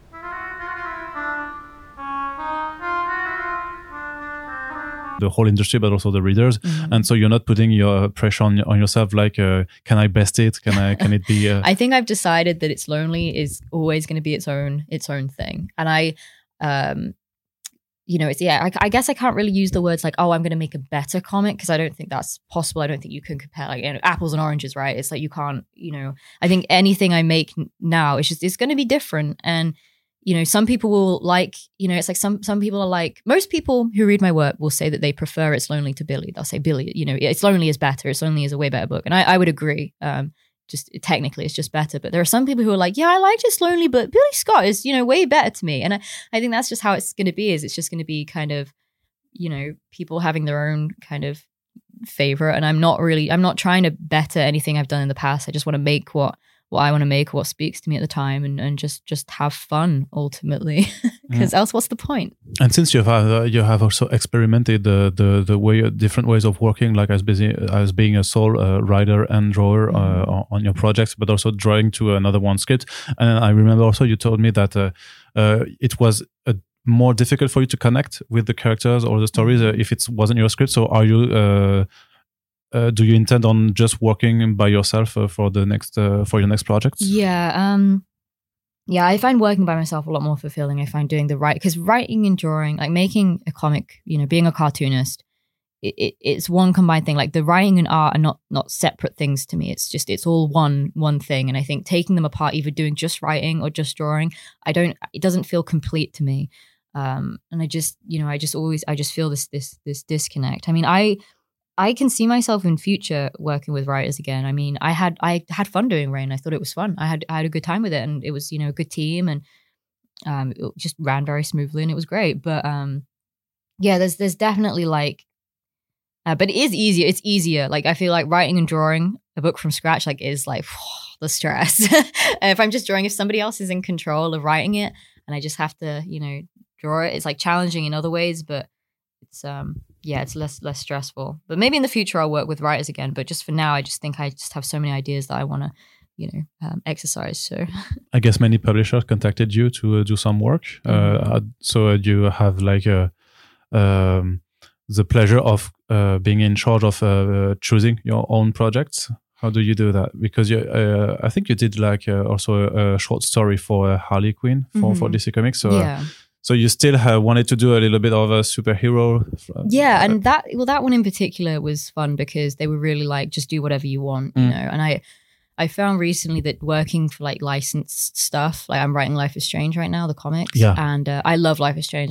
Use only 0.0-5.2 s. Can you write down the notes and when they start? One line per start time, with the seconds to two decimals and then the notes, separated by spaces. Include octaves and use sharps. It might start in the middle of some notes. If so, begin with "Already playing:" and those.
0.13 E4
0.23 F4
0.32 F#4
0.60 F4
0.68 F#4
0.75 F4
0.86 E4
1.15 D4
1.98 C#4
2.39 D#4
2.81 F4
3.08 F#4
3.26 E4
3.36 F4
3.91 D4
4.20 D4
4.48 C4
4.70 D#4
4.75 D4
5.03 C#4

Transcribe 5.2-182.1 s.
the whole industry, but also the readers, mhm. and so you're not putting your pressure on on yourself. Like, uh, can I best it? Can I? Can it be? Uh, I think I've decided that it's lonely is always going to be its own its own thing, and I, um, you know, it's yeah. I, I guess I can't really use the words like, oh, I'm going to make a better comic because I don't think that's possible. I don't think you can compare like you know, apples and oranges, right? It's like you can't, you know. I think anything I make now, it's just it's going to be different, and you know, some people will like, you know, it's like some some people are like most people who read my work will say that they prefer It's Lonely to Billie. They'll say Billie, you know, It's Lonely is better. It's Lonely is a way better book, and I, I would agree. Um, just technically it's just better. But there are some people who are like, yeah, I like Just Lonely, but Billie Scott is, you know, way better to me. And I, I think that's just how it's going to be. Is it's just going to be kind of, you know, people having their own kind of favorite. And I'm not really, I'm not trying to better anything I've done in the past. I just want to make what what I want to make, what speaks to me at the time, and, and just just have fun ultimately. Because else, what's the point? and since you have uh, you have also experimented the the the way different ways of working, like as busy as being a sole uh, writer and drawer uh, Mhm. on- on your projects, but also drawing to another one script. And I remember also you told me that uh, uh, it was uh, more difficult for you to connect with the characters or the stories uh, if it wasn't your script. So are you? Uh, do you intend on just working by yourself uh, for the next uh, for your next projects? Yeah. Um yeah, I find working by myself a lot more fulfilling. I find doing the right because writing and drawing, like making a comic, you know, being a cartoonist, it, it, it's one combined thing. Like the writing and art are not not separate things to me. It's just it's all one one thing. And I think taking them apart, either doing just writing or just drawing, I don't. It doesn't feel complete to me. Um, and I just you know I just always I just feel this this this disconnect. I mean I I can see myself in future working with writers again. I mean, I had I had fun doing Rain. I thought it was fun. I had I had a good time with it, and it was you know a good team, and um, it just ran very smoothly, and it was great. But um, yeah, there's there's definitely like, uh, but it is easier. It's easier. Like I feel like writing and drawing a book from scratch like is like the stress. if I'm just drawing, if somebody else is in control of writing it, and I just have to you know draw it, it's like challenging in other ways, but it's um yeah, it's less less stressful. But maybe in the future I'll work with writers again. But just for now, I just think I just have so many ideas that I want to, you know, um, exercise. So I guess many publishers contacted you to uh, do some work. Mm-hmm. Uh, so uh, you have like a, um, the pleasure of uh, being in charge of uh, choosing your own projects. How do you do that? Because you, uh, I think you did like also a, a, short story for Harley Quinn for, mm-hmm. for DC Comics. So yeah so you still wanted to do a little bit of a superhero. Yeah, and that well, that one in particular was fun because they were really like just do whatever you want, you mm. know. And I, I found recently that working for like licensed stuff, like I'm writing Life is Strange right now, the comics. Yeah, and uh, I love Life is Strange.